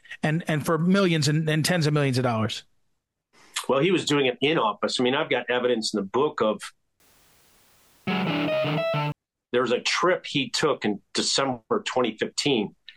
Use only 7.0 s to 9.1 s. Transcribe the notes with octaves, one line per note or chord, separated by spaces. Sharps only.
F#3 G#3
E3 D4
C#3 D#5
D3 D#3
E5
D3